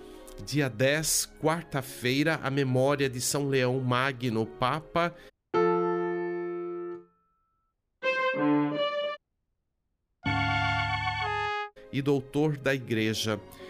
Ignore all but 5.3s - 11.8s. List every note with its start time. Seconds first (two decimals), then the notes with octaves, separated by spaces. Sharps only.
5.54 F3 A4
8.03 C5
8.36 D3
8.78 D5
10.26 D2 G#2 C#4 F5 F#5 A5 C#6
11.24 G#4